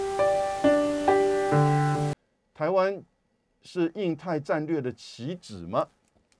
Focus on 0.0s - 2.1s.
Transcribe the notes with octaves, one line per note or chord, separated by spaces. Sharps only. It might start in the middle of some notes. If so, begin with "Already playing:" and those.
Already playing: G4
D5
D4
G4
D3
D3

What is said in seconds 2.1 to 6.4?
台湾是印太战略的棋子吗？